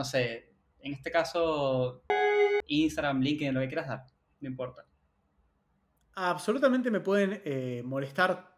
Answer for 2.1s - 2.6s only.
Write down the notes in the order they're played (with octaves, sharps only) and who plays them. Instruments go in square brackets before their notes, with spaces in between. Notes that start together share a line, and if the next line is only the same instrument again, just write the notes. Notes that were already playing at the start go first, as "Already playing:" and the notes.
Already playing: [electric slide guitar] G#4 [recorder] F#5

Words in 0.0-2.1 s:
sé, en este caso,